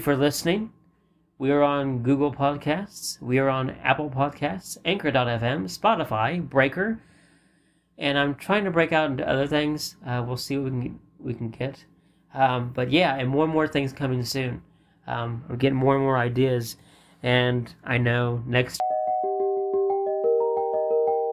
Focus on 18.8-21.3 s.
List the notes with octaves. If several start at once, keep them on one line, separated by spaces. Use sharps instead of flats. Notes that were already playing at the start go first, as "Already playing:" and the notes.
Already playing: D#5 F#5
D#5
F#5
G4
G4
G4
G4
G5
D#5
A#4
A#5
G5
D#5
A#4
G5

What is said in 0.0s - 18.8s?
for listening. We are on Google Podcasts. We are on Apple Podcasts, Anchor.fm, Spotify, Breaker, and I'm trying to break out into other things. Uh, we'll see what we can, we can get. Um, but yeah, and more and more things coming soon. Um, we're getting more and more ideas, and I know next